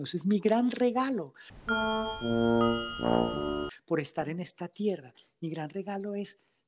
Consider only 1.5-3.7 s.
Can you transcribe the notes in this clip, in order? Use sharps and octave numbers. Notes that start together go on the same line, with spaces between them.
A3 F6
A#2
D#6
A#1
D2